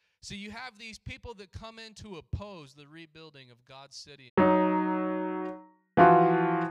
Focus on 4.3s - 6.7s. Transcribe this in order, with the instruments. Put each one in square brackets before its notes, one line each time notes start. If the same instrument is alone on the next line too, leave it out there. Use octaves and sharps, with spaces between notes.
[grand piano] F#3 D#4
E3 F3 F4 F#4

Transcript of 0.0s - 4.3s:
So you have these people that come in to oppose the rebuilding of God's city